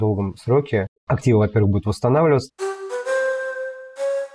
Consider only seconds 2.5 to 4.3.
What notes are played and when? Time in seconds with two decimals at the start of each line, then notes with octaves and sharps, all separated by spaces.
2.60 G4
2.90 B4
3.05 C5
3.98 C#5